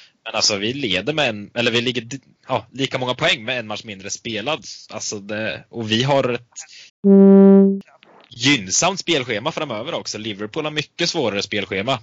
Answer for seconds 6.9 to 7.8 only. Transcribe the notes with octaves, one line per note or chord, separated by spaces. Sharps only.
G3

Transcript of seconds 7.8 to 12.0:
gynnsamt spelschema framöver också. Liverpool har mycket svårare spelschema.